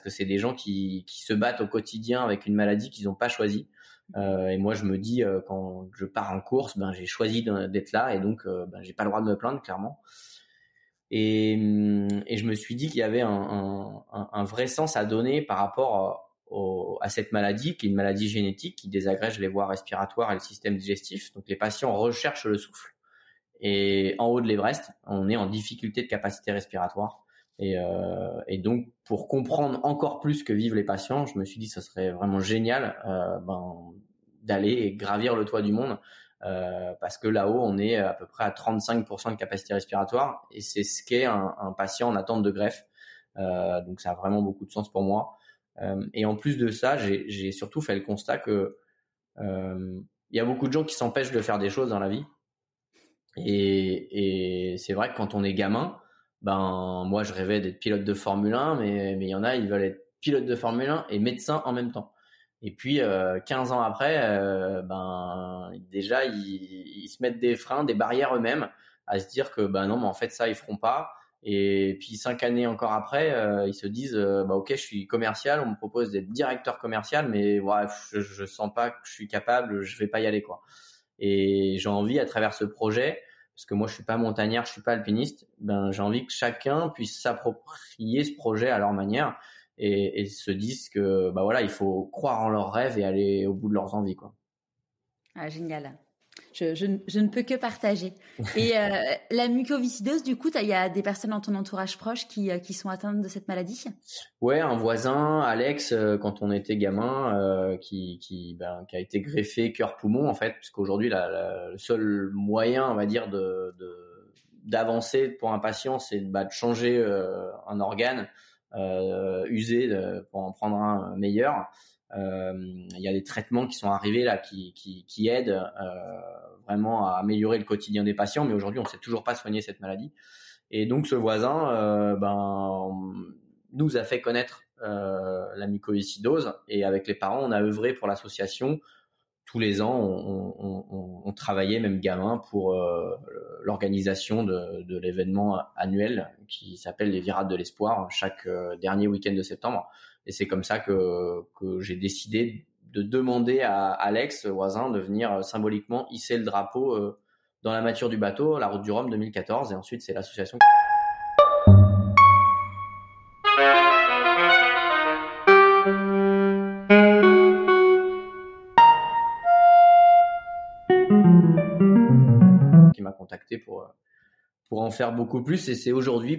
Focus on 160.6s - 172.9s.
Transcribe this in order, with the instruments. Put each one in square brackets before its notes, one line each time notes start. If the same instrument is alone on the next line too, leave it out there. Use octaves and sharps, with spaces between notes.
[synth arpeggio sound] G#5
D5
G2
C#6
[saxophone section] G#4
C#3
F4
E5
B3
F4
F3
F#5
B3
F4
D#4
D#3
[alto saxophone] G4
G3
G#3
F#4
F#4
[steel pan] A#5
[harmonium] F5
[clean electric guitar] F#4
G#3
F3
E3
D5
G3
A#3
C3
A#2
F#3
C#3
E3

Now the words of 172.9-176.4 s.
qui m'a contacté pour euh, pour en faire beaucoup plus. Et c'est aujourd'hui